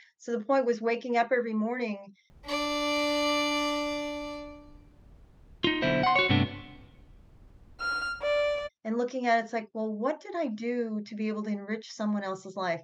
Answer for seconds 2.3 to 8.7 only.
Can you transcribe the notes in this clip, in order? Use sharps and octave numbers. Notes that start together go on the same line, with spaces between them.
D4 D5
D#4 F4
B1 B2 D3 E4 C5
F#5 C6
F#4 C#5
G2 C3 A3 B3 D4
F6
D5